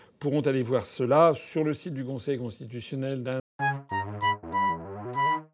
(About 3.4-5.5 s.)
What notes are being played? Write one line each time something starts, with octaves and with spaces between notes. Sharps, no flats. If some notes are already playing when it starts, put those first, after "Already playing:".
C#3 G#5
G2 A#5
G#2
G#2 B5
E2
G2 B5
E2
G2
G#2
B2
C#3 B5
D#3